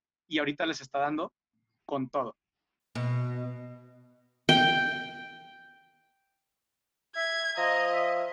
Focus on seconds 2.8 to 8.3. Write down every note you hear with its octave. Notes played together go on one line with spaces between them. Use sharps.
B2
G5
E5 G#6
F3 D#5 A#5
E5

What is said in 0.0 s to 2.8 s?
y ahorita les está dando con todo.